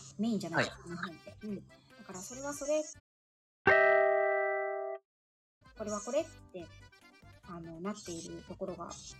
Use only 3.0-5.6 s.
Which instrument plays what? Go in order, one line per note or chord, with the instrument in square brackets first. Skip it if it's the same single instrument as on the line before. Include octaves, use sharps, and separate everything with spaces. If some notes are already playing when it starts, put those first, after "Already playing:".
[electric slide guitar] G4 A4 C5 D#5 E5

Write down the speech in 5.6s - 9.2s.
これはこれってあのなっているところが